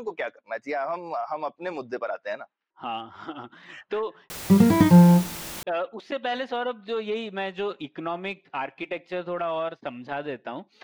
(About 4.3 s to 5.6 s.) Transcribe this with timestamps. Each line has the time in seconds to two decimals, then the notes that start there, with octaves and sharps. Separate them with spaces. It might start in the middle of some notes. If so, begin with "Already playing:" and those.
4.50 G3
4.60 A#3
4.70 E4
4.80 D#4
4.90 F3